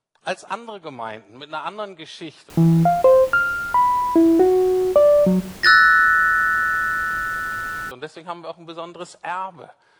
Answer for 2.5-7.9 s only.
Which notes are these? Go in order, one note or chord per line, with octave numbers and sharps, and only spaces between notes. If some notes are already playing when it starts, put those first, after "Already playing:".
E3
F5
C5
F6
B5
E4
F#4
D5
F#3
E6 F#6 A6 A#6